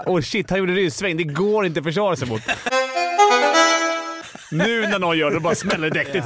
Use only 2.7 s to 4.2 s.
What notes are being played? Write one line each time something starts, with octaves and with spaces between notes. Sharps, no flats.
C4
F4
G#4
B3
D4
E4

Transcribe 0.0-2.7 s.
Åh oh shit, han gjorde ryssväng. Det går inte att försvara sig mot.